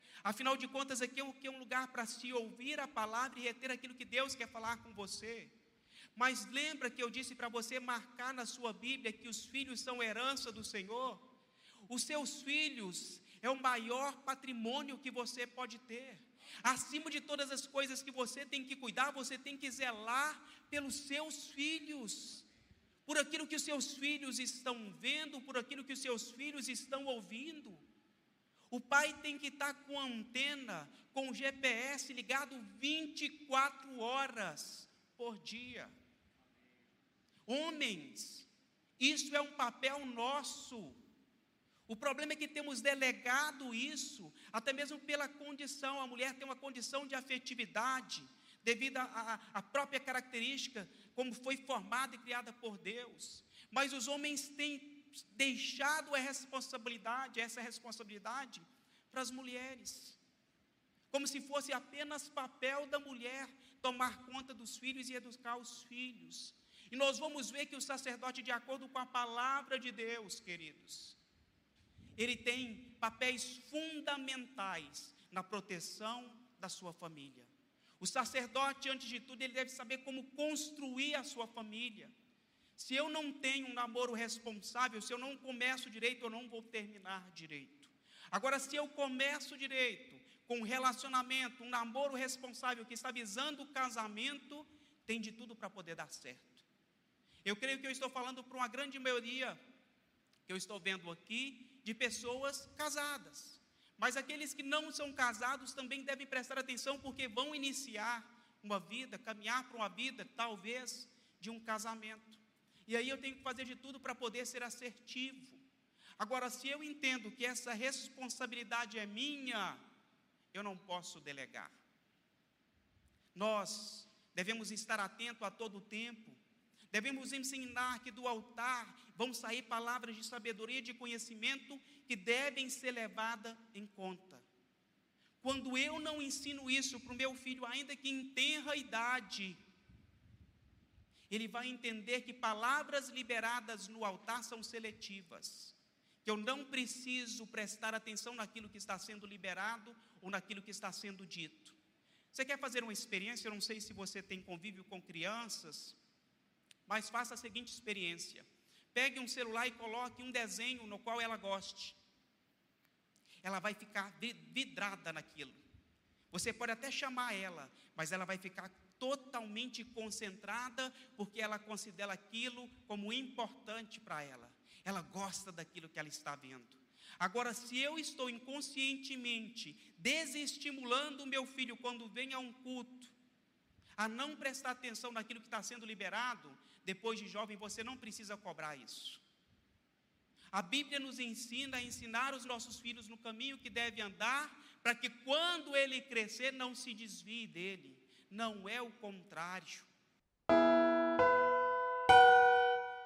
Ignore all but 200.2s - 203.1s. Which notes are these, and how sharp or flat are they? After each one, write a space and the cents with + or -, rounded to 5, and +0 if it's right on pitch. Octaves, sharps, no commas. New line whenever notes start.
B3 -30 E4 +15 G#4 +0
B4 +20 E5 +40
B4 -35 F#5 +25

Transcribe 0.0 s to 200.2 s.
Afinal de contas, aqui é um lugar para se ouvir a palavra e reter aquilo que Deus quer falar com você. Mas lembra que eu disse para você marcar na sua Bíblia que os filhos são herança do Senhor? Os seus filhos é o maior patrimônio que você pode ter. Acima de todas as coisas que você tem que cuidar, você tem que zelar pelos seus filhos, por aquilo que os seus filhos estão vendo, por aquilo que os seus filhos estão ouvindo. O pai tem que estar com a antena, com o GPS ligado 24 horas por dia. Homens, isso é um papel nosso. O problema é que temos delegado isso, até mesmo pela condição, a mulher tem uma condição de afetividade, devido à própria característica, como foi formada e criada por Deus. Mas os homens têm deixado a responsabilidade, essa responsabilidade, para as mulheres, como se fosse apenas papel da mulher tomar conta dos filhos e educar os filhos. E nós vamos ver que o sacerdote, de acordo com a palavra de Deus, queridos, ele tem papéis fundamentais na proteção da sua família. O sacerdote, antes de tudo, ele deve saber como construir a sua família. Se eu não tenho um namoro responsável, se eu não começo direito, eu não vou terminar direito. Agora, se eu começo direito, com um relacionamento, um namoro responsável que está visando o casamento, tem de tudo para poder dar certo. Eu creio que eu estou falando para uma grande maioria que eu estou vendo aqui de pessoas casadas. Mas aqueles que não são casados também devem prestar atenção, porque vão iniciar uma vida, caminhar para uma vida, talvez, de um casamento. E aí eu tenho que fazer de tudo para poder ser assertivo. Agora, se eu entendo que essa responsabilidade é minha, eu não posso delegar. Nós devemos estar atento a todo tempo. Devemos ensinar que do altar vão sair palavras de sabedoria e de conhecimento que devem ser levadas em conta. Quando eu não ensino isso para o meu filho, ainda que em tenra idade, ele vai entender que palavras liberadas no altar são seletivas, que eu não preciso prestar atenção naquilo que está sendo liberado ou naquilo que está sendo dito. Você quer fazer uma experiência? Eu não sei se você tem convívio com crianças, mas faça a seguinte experiência: pegue um celular e coloque um desenho no qual ela goste. Ela vai ficar vidrada naquilo. Você pode até chamar ela, mas ela vai ficar totalmente concentrada, porque ela considera aquilo como importante para ela. Ela gosta daquilo que ela está vendo. Agora, se eu estou inconscientemente desestimulando o meu filho quando vem a um culto, a não prestar atenção naquilo que está sendo liberado, depois de jovem, você não precisa cobrar isso. A Bíblia nos ensina a ensinar os nossos filhos no caminho que deve andar, para que quando ele crescer não se desvie dele não é o contrário.